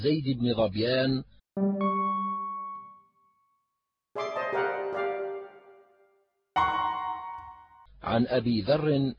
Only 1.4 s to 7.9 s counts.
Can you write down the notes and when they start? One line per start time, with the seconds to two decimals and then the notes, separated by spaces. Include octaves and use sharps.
1.57 G3
1.81 C#6
4.16 G#4 D5 E5 C6 D6
4.36 C5 D#5 A5
4.53 G4 A#4 D5 F5 F#5
4.93 G4 D5 F5
6.56 F#5 A#5 C6 C#6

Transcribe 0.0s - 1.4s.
زيد بن ظبيان